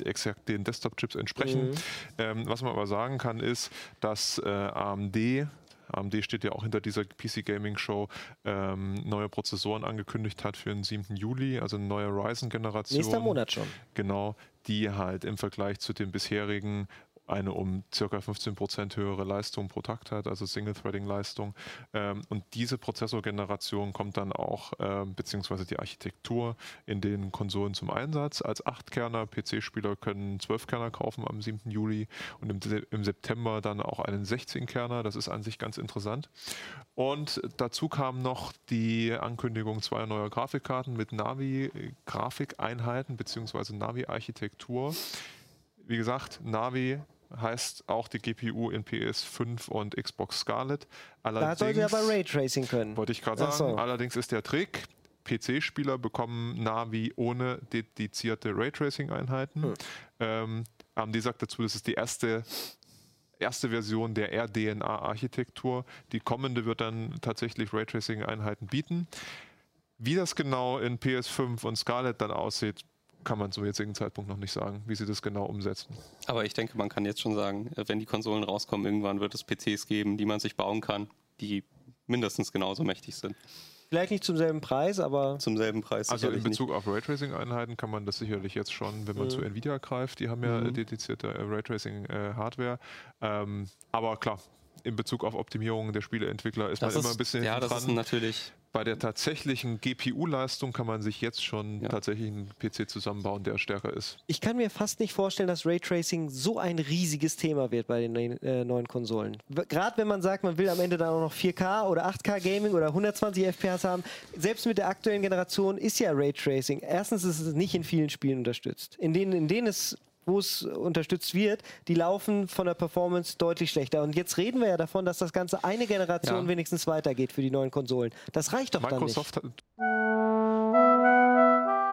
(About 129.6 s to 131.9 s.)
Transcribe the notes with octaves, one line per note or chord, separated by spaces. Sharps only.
A3 F#5
B3 E5
F#5
E5
G4